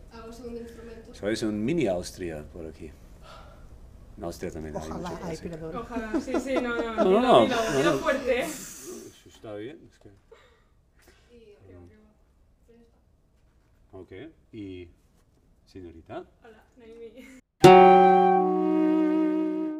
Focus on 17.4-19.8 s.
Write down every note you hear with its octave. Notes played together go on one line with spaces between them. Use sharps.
F#3 G5
D#4